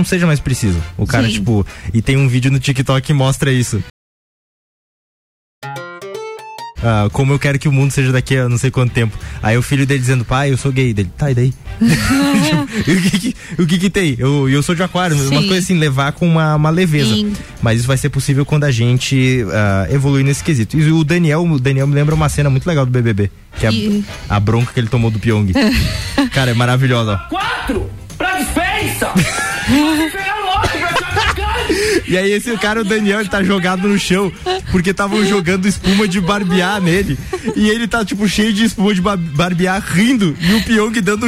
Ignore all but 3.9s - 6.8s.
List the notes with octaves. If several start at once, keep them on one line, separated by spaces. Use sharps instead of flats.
C#3
F3
G3
A4
A5
A#5